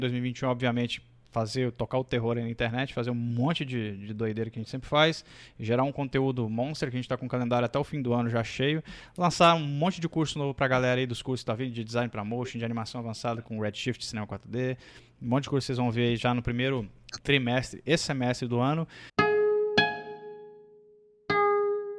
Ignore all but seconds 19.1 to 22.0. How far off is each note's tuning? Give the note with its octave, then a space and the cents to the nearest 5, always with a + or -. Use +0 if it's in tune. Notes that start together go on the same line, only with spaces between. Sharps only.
G#4 +20
G#5 +15
G#4 -25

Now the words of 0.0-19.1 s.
em 2021, obviamente, fazer, tocar o terror aí na internet, fazer um monte de, de doideira que a gente sempre faz, gerar um conteúdo monster, que a gente está com o calendário até o fim do ano já cheio, lançar um monte de curso novo pra galera aí dos cursos da vida de design para motion, de animação avançada com Redshift, cinema 4D, um monte de curso vocês vão ver aí já no primeiro trimestre, esse semestre do ano,